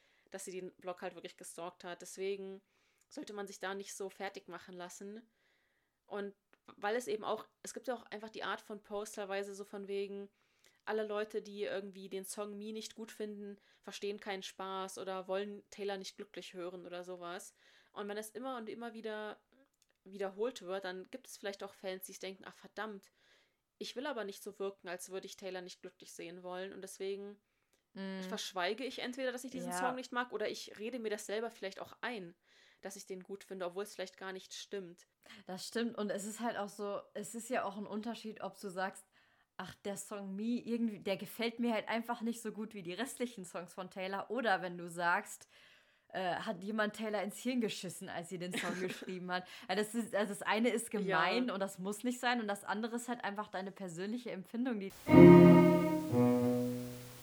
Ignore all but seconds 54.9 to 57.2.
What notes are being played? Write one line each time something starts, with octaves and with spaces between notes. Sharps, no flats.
F2 C#3 F3 D#4
B2